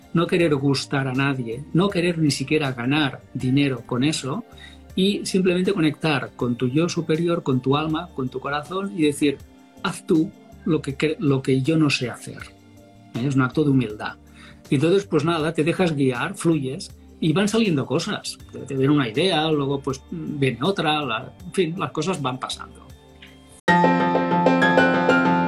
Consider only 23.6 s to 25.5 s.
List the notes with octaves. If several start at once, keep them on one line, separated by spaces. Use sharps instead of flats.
F3 A#6
C4
F3
C4
F3
C4
F3 G#6
C4 F#6
F3
C4 F6
F3